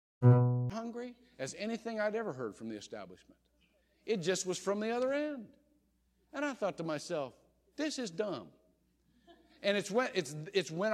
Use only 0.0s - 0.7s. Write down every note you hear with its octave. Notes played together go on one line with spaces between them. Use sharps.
B2